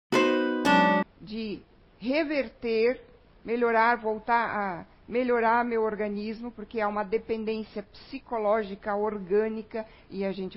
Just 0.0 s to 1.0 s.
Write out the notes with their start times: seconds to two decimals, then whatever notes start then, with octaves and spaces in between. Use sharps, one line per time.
0.12 B3 D#4 F#4 B4 C5
0.65 F#3 G#3 C#4 D4